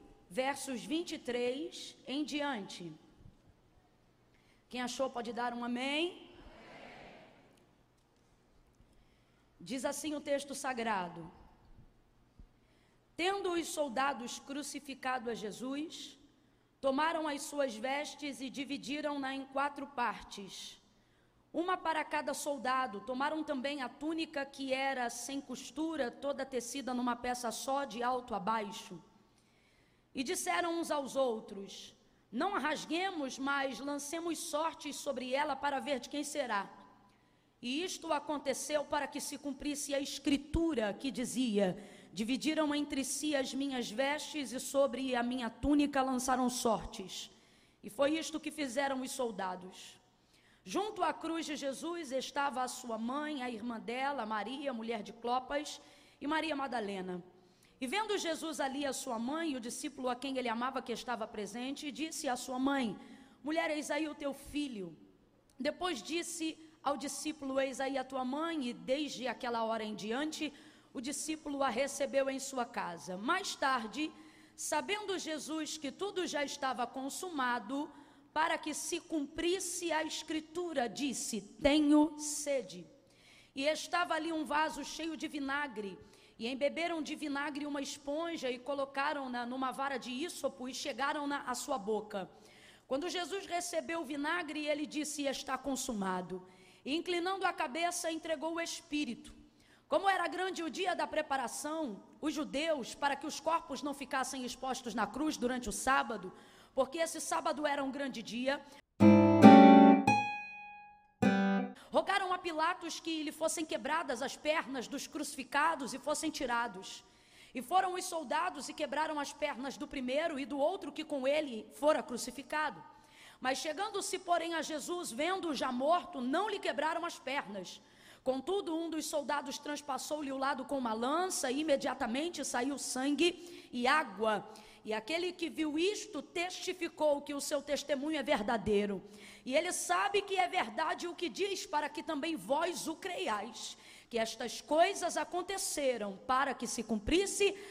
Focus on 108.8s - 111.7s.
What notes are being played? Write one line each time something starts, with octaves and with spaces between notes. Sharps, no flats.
G#2 D4 E4
G3 A3 C#4 D4 F#4 G4
G#5
G3 B3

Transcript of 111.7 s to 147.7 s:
rogaram a Pilatos que lhe fossem quebradas as pernas dos crucificados e fossem tirados. E foram os soldados e quebraram as pernas do primeiro e do outro que com ele fora crucificado. Mas chegando-se, porém, a Jesus, vendo-o já morto, não lhe quebraram as pernas. Contudo, um dos soldados transpassou-lhe o lado com uma lança, e imediatamente saiu sangue e água. E aquele que viu isto testificou que o seu testemunho é verdadeiro. E ele sabe que é verdade o que diz, para que também vós o creiais. Que estas coisas aconteceram para que se cumprisse